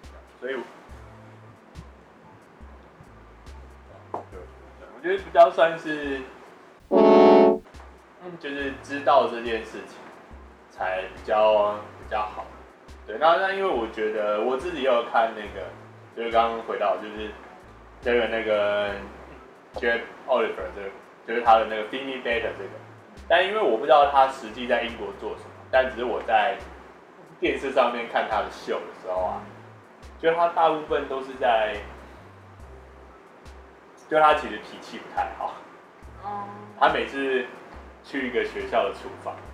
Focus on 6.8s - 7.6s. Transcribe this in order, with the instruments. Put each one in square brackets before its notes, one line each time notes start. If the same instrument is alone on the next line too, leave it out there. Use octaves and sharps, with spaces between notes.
[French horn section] F#3 G#3 A3 C#4 D4 F#4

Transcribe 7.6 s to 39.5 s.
嗯，就是知道这件事情才比较比较好。对，那那因为我觉得我自己也有看那个，就是刚刚回到就是这个那个 Jeff Oliver 这个，就是他的那个 Feed Me Better 这个。但因为我不知道他实际在英国做什么，但只是我在电视上面看他的秀的时候啊，就他大部分都是在，就他其实脾气不太好。哦。他每次去一个学校的厨房，